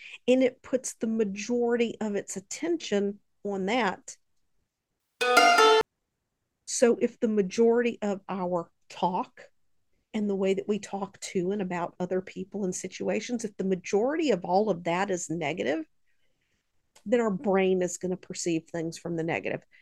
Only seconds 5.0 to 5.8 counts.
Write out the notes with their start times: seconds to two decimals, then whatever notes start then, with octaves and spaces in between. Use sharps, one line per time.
5.21 B3
5.37 F5
5.58 A4